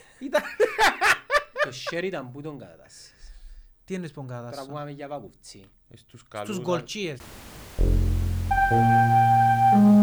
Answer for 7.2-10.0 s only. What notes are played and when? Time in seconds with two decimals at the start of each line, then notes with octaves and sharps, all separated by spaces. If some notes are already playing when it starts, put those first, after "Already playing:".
7.79 F1
8.51 G5
8.71 A#2
9.72 G#3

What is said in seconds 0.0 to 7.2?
Ήταν... Το share ήταν που τον κατάστασες. Τι εννοείς που Τώρα που εγκατάστασαν. πάμε για βαγουφτσί. Ε, Στους καλούς- γκολτσίες.